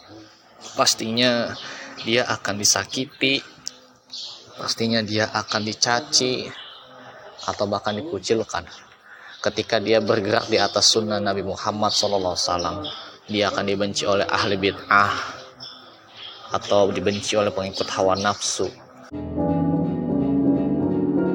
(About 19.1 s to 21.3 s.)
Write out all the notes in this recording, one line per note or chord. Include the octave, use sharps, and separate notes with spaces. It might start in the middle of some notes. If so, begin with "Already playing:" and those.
Already playing: E1 E2 D3
F#1 F#2 E3 B3 D4
G1 G2 F#3 B3
D2 C#3 G3 C#4 G4
D2 D3 G3 B3 E4
G2 D3 F#3 A#3 C#4
F#3 B3 E4 A#4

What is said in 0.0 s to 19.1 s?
Pastinya dia akan disakiti pastinya dia akan dicaci atau bahkan dikucilkan. Ketika dia bergerak di atas sunnah Nabi Muhammad SAW dia akan dibenci oleh ahli bid'ah atau dibenci oleh pengikut hawa nafsu